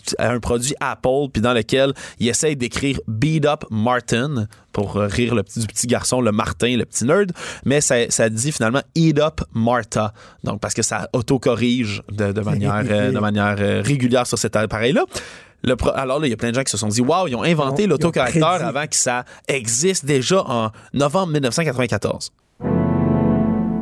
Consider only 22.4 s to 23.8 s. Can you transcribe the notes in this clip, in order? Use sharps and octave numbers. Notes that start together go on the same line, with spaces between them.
F#1 C#3 E3 F3 A3 B3